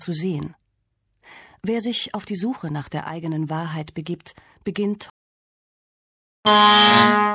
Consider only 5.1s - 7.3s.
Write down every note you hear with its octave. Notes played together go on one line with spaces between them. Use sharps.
G#3 A#3 C6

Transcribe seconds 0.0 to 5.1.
zu sehen. Wer sich auf die Suche nach der eigenen Wahrheit begibt, beginnt